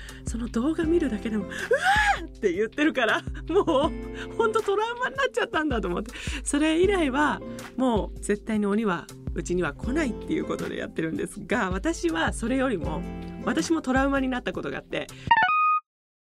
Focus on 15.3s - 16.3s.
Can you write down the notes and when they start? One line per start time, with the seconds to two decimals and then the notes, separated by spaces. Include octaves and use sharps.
15.31 A#5
15.37 A5
15.43 F#5
15.48 D#6